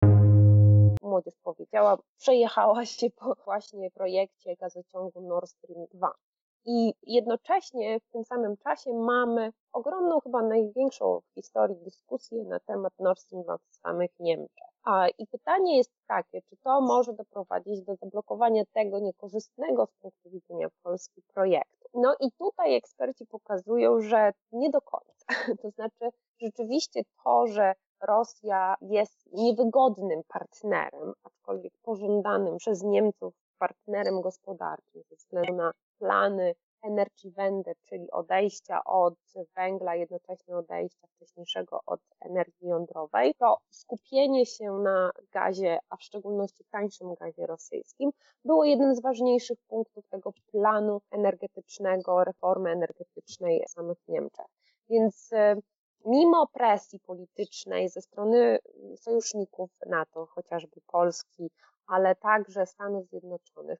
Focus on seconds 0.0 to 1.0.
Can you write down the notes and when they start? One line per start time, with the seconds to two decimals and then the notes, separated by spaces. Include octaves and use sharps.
0.02 G#2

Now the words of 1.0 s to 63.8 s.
młodzież powiedziała, przejechała się po właśnie projekcie gazociągu Nord Stream 2. I jednocześnie w tym samym czasie mamy ogromną, chyba największą w historii dyskusję na temat Nord Stream 2 w samych Niemczech. A, I pytanie jest takie, czy to może doprowadzić do zablokowania tego niekorzystnego z punktu widzenia Polski projektu. No i tutaj eksperci pokazują, że nie do końca. To znaczy, rzeczywiście to, że Rosja jest niewygodnym partnerem, aczkolwiek pożądanym przez Niemców partnerem gospodarczym ze względu na plany Energy Wende, czyli odejścia od węgla, jednocześnie odejścia wcześniejszego od energii jądrowej, to skupienie się na gazie, a w szczególności tańszym gazie rosyjskim, było jednym z ważniejszych punktów tego planu energetycznego, reformy energetycznej samych Niemczech. Więc e, mimo presji politycznej ze strony sojuszników NATO, chociażby Polski, ale także Stanów Zjednoczonych,